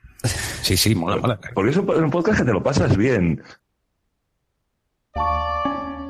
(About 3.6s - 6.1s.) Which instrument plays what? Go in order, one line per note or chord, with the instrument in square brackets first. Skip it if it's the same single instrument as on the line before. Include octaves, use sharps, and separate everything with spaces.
[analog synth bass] D#2 [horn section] D5 [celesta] F5 A5 C#6
[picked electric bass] C#4